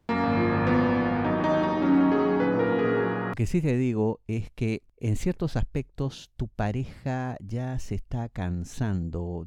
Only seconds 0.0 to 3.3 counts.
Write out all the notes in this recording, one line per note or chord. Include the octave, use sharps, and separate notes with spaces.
F#2 A#3
G#1
F3
G#1
F3 B3
G#1
F3
G#1
F#3 D#4
D#2
D#4
D#2
D#3 D#4
F#3 C#4
F#3
F#3 G#4
F#3
A#1 B4
A#2 A#4
A#2
A#1 G#4
F#3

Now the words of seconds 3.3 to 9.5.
que sí te digo es que en ciertos aspectos tu pareja ya se está cansando